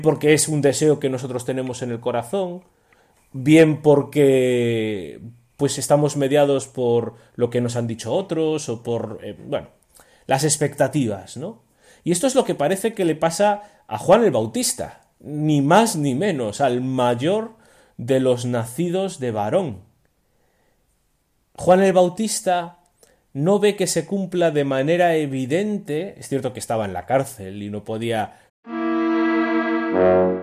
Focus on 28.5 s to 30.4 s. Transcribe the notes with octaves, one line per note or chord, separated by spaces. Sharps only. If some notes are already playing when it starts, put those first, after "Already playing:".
A#3 E4
F#2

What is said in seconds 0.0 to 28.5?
porque es un deseo que nosotros tenemos en el corazón, bien porque pues estamos mediados por lo que nos han dicho otros o por eh, bueno las expectativas no y esto es lo que parece que le pasa a Juan el Bautista ni más ni menos al mayor de los nacidos de varón Juan el Bautista no ve que se cumpla de manera evidente es cierto que estaba en la cárcel y no podía